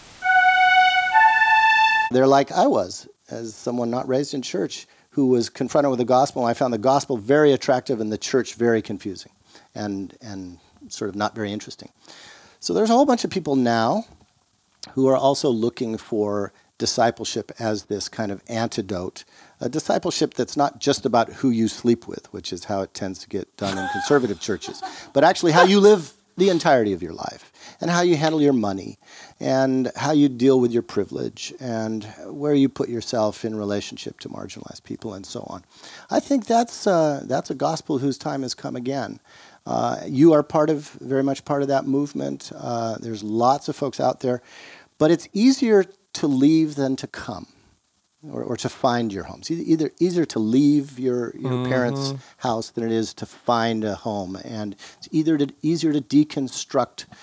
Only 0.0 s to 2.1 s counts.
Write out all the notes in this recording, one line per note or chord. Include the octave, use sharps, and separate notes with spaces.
F#5
A5